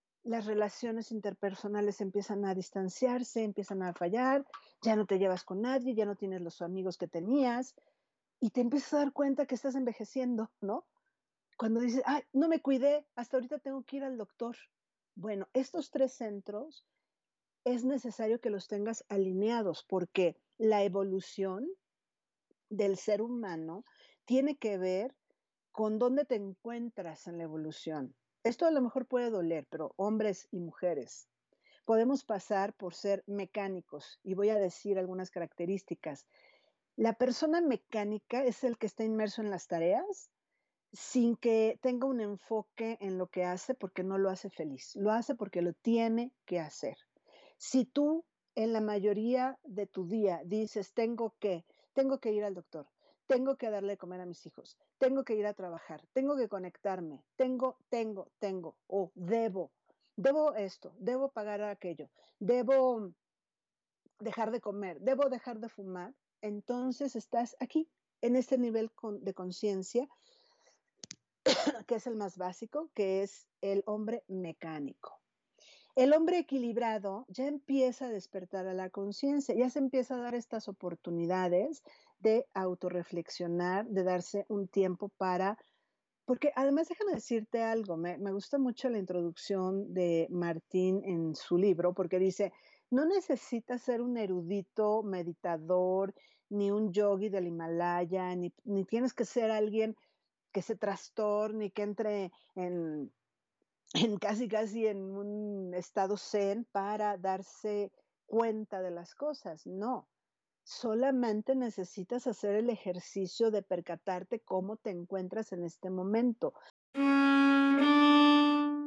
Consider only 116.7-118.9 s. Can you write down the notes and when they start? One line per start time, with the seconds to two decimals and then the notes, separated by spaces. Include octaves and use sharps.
116.97 C#4
117.79 D4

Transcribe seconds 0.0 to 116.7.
las relaciones interpersonales empiezan a distanciarse, empiezan a fallar, ya no te llevas con nadie, ya no tienes los amigos que tenías y te empiezas a dar cuenta que estás envejeciendo, ¿no? Cuando dices, ay, no me cuidé, hasta ahorita tengo que ir al doctor. Bueno, estos tres centros es necesario que los tengas alineados porque la evolución del ser humano tiene que ver con dónde te encuentras en la evolución. Esto a lo mejor puede doler, pero hombres y mujeres podemos pasar por ser mecánicos y voy a decir algunas características. La persona mecánica es el que está inmerso en las tareas sin que tenga un enfoque en lo que hace porque no lo hace feliz, lo hace porque lo tiene que hacer. Si tú en la mayoría de tu día dices, tengo que, tengo que ir al doctor, tengo que darle de comer a mis hijos, tengo que ir a trabajar, tengo que conectarme, tengo, tengo, tengo, o debo, debo esto, debo pagar aquello, debo dejar de comer, debo dejar de fumar, entonces estás aquí, en este nivel de conciencia, que es el más básico, que es el hombre mecánico. El hombre equilibrado ya empieza a despertar a la conciencia, ya se empieza a dar estas oportunidades de autorreflexionar, de darse un tiempo para, porque además déjame decirte algo, me, me gusta mucho la introducción de Martín en su libro, porque dice, no necesitas ser un erudito meditador, ni un yogi del Himalaya, ni, ni tienes que ser alguien que se trastorne, que entre en en casi casi en un estado zen para darse cuenta de las cosas. No, solamente necesitas hacer el ejercicio de percatarte cómo te encuentras en este momento,